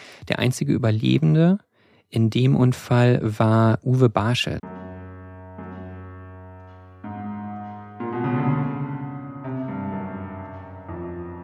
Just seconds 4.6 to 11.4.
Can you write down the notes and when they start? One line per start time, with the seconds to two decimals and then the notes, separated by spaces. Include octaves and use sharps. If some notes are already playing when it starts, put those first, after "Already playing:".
4.63 F#2
5.58 F#2
7.04 G#2
8.00 A#2
8.12 B2
8.24 C#3
8.36 D3
8.47 C#3
9.44 C3
9.68 G2
9.92 F#2
10.89 F2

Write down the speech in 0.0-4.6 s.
Der einzige Überlebende in dem Unfall war Uwe Barschel.